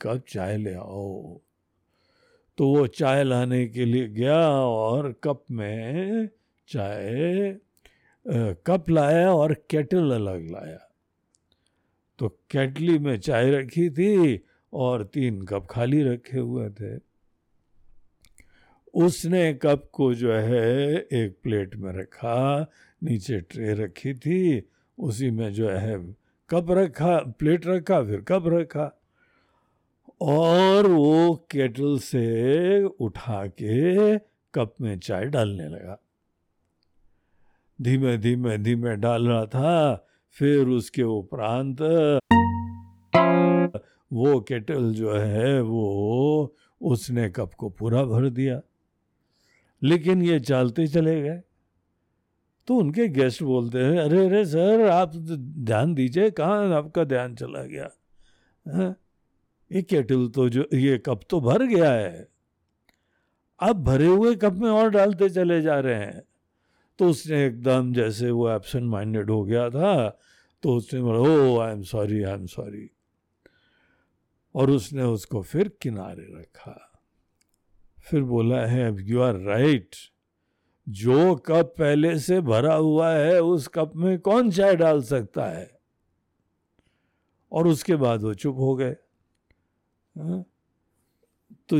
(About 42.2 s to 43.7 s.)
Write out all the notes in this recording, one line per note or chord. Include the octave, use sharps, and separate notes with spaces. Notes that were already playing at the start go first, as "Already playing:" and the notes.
F#2 A#3 A#5
F3 C#4 E5 B5 C6